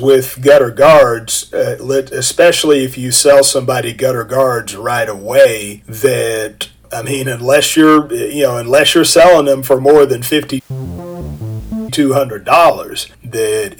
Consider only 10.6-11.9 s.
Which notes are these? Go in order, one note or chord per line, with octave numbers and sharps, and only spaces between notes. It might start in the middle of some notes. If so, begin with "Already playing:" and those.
C3
F2
F3
D2
A2
G#1
A3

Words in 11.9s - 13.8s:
two hundred dollars, that